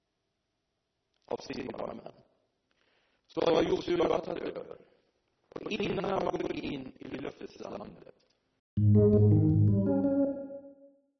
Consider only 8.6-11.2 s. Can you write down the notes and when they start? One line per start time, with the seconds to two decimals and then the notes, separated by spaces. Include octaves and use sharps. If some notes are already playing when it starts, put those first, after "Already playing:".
8.77 G#2
8.95 G#3
9.13 G#2
9.32 D#3
9.50 G#2
9.68 G3
9.86 C#4
10.04 C#4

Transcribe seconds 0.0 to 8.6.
Av sina män så har Josua tagit över. Och innan man går in i löfteslandet